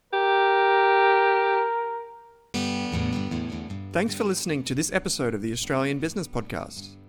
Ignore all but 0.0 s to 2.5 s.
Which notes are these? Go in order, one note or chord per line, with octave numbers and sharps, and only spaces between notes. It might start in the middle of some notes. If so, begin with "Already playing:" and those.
G4 A#4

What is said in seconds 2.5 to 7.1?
Thanks for listening to this episode of the Australian Business Podcast.